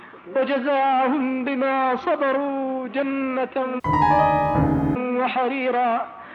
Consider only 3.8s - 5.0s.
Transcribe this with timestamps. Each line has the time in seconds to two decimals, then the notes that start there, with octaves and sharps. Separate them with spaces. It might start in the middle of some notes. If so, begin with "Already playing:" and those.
3.84 F1 D#2 D3 B5
3.93 A#5
4.02 G#5
4.10 D5
4.19 D#5
4.54 F1 D#2 C#3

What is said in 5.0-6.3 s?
وحريرا